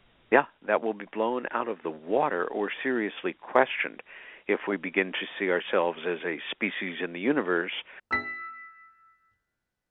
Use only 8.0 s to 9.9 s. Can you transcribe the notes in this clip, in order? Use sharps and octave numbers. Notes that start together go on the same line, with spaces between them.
E6 B6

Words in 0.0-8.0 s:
Yeah, that will be blown out of the water or seriously questioned if we begin to see ourselves as a species in the universe